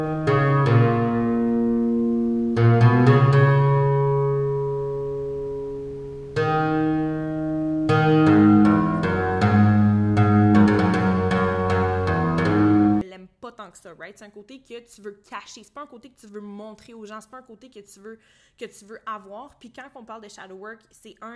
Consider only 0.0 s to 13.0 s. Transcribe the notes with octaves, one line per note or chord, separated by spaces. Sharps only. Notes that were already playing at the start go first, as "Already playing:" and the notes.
Already playing: D#3
C#3
A#2
A#2
B2
C#3
C#3
D#3
D#3
G#2
E2
F#2
G#2
G#2
F#2
G#2
F#2
F#2
F#2
F#2
E2
F#2
G#2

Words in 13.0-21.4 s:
l'aimes pas tant que ça, right? C'est un côté que tu veux cacher, c'est pas un côté que tu veux montrer aux gens, c'est pas un côté que tu veux que tu veux avoir. Puis quand on parle de shadow work, c'est